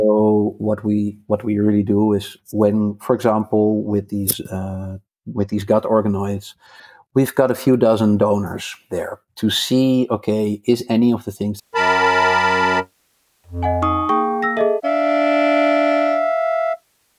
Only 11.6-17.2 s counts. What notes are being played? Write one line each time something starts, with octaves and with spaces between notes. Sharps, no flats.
F#2 A#4 A5 B5
F2
D#5 F#5 G#5
D#4 C#6 D#6
A#3 G#4 G5 C#6
E6 A#6
G#4 A4 D#5 E5
D4 E5 F5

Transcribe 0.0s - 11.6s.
So what we what we really do is when, for example, with these uh, with these gut organoids, we've got a few dozen donors there to see okay is any of the things